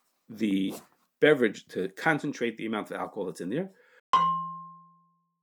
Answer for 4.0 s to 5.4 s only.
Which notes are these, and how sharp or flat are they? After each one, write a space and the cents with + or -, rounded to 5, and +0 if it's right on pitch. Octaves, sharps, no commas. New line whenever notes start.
C6 +25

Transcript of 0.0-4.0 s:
the beverage to concentrate the amount of alcohol that's in there.